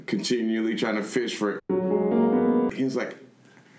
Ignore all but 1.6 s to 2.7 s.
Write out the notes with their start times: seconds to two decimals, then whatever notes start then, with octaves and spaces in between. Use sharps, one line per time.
1.69 F#3
1.90 G#3
2.11 A#3
2.33 B3